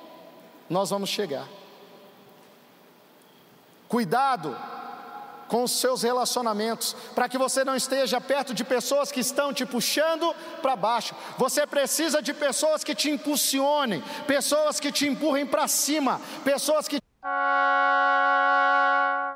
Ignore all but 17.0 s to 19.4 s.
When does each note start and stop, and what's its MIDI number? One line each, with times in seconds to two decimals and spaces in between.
17.23 19.31 61
17.23 19.31 78